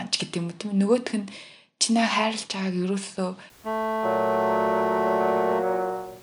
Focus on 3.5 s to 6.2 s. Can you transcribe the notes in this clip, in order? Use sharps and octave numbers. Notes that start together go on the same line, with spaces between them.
A3
A#2 F#3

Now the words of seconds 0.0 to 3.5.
юм ч гэдэг юм тийм нөгөөх нь чи наа хайрлаж байгааг ерөөсөө